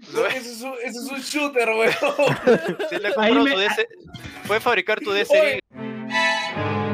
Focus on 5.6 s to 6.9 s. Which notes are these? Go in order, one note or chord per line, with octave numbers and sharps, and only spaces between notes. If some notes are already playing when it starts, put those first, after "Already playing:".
C3 A3
E5 G#5 A5 B5 B6 C#7
G#2 B2 D3 D#3 G#3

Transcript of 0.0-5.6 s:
Ese es un, ese es un shooter, weón. Le me- tu DS. Puede fabricar tu DS Oye.